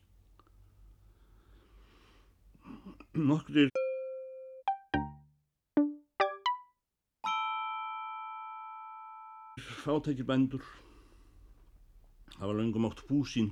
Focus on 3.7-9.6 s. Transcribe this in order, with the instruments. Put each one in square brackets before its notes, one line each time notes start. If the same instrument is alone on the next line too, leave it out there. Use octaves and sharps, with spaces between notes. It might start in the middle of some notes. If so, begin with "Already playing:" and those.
[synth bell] C5
[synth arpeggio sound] G5
D2 G5 A#5
D4
G4 D5 D6 G#6
B5
[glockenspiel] A5 B5 E6 D7 G7